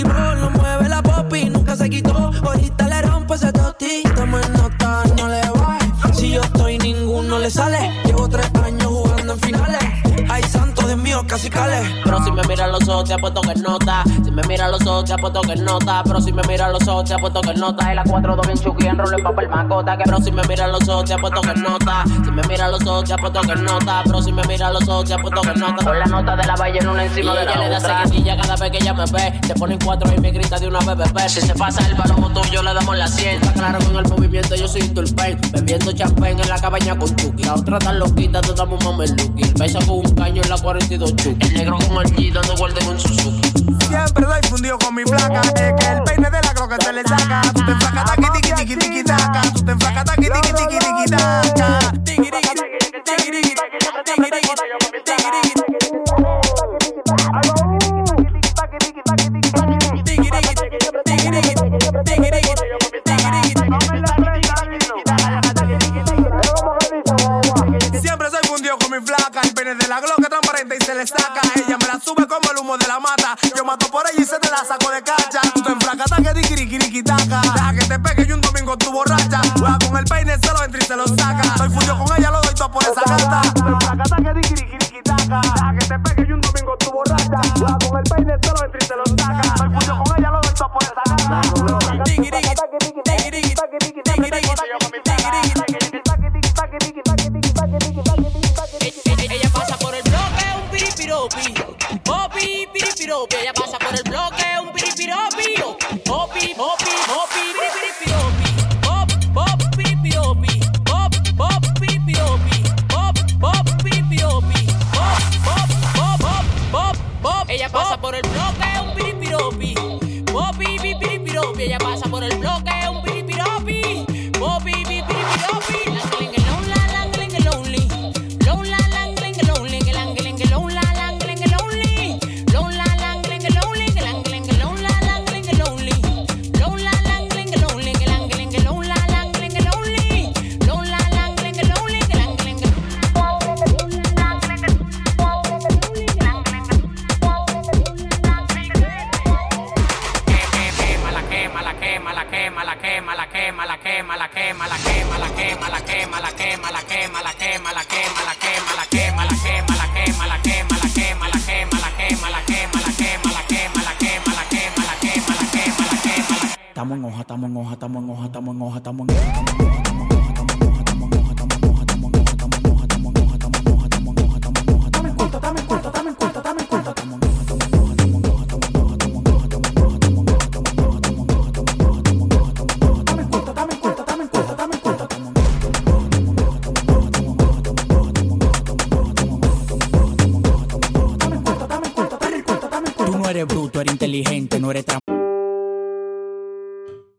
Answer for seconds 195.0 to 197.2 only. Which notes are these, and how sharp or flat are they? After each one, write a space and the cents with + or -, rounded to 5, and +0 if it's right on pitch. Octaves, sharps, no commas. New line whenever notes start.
G3 +15